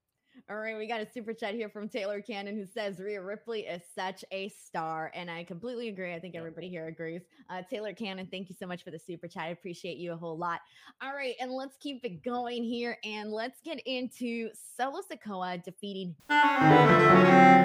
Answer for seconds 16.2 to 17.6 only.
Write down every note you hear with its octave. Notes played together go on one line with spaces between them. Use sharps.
D4
C#4
D#3 C4
D3 B3
F3 A3
A3
F#3 C#4
C#4
C4